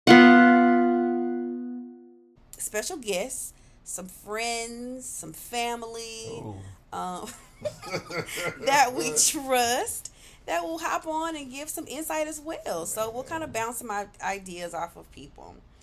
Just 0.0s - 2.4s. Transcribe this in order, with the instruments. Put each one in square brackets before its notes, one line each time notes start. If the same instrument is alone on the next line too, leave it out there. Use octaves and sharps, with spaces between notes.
[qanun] B3 F4 F#5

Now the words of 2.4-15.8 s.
special guests, some friends, some family Ooh. um, that we trust that will hop on and give some insight as well. So we'll kind of bounce some ideas off of people.